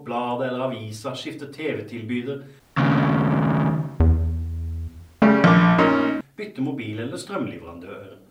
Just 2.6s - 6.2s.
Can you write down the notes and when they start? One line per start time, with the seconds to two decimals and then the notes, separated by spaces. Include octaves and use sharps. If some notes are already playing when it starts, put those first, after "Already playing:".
2.77 D#2 C#3
4.00 E2
5.22 C#3 G3 A3
5.44 A#1 D6
5.78 A#2 C#4 D#4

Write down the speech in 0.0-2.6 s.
bladet eller avisa, skifter TV-tilbyder,